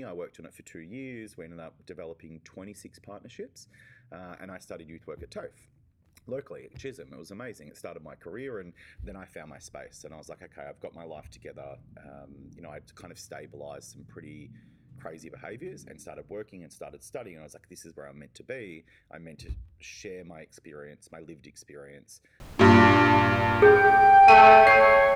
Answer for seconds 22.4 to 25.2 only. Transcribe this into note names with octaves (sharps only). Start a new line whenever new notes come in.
G2 A#2 D4
G#4 G5 G6
A3 D#7
C#5 C7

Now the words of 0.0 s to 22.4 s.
I worked on it for two years. We ended up developing 26 partnerships, uh, and I started youth work at TAFE locally at Chisholm. It was amazing. It started my career, and then I found my space, and I was like, okay, I've got my life together. Um, you know, I'd kind of stabilized some pretty crazy behaviors and started working and started studying. And I was like, this is where I'm meant to be. I'm meant to share my experience, my lived experience.